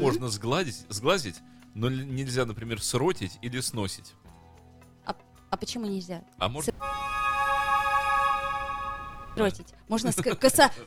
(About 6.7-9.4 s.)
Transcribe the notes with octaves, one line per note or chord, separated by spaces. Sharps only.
C#5 G#5 C#6 D#6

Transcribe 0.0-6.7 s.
можно сгладить, сглазить, но нельзя, например, сротить или сносить? А почему нельзя А можно?